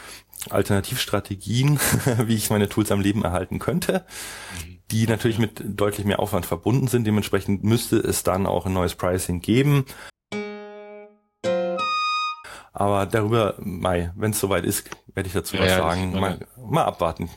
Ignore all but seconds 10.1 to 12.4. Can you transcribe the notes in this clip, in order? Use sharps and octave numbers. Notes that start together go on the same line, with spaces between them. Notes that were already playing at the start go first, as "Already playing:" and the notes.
G#3
F#3 F4 C5
A#5 D#6